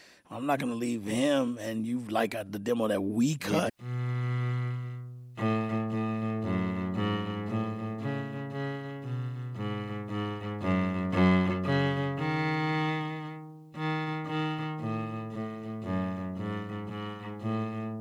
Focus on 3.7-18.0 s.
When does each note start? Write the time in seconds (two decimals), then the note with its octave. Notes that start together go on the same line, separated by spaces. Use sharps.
3.82 B2
5.38 A2
5.90 A2
6.43 F#2
6.95 G#2
7.48 A2
8.00 C#3
8.52 C#3
9.04 B2
9.56 G#2
10.09 G#2
10.62 F#2
11.13 F#2
11.65 C#3
12.19 D#3
13.75 D#3
14.26 D#3
14.80 A2
15.31 A2
15.83 F#2
16.36 G#2
16.88 G#2
17.41 A2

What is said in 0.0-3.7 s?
I'm not gonna leave him and you like uh, the demo that we cut.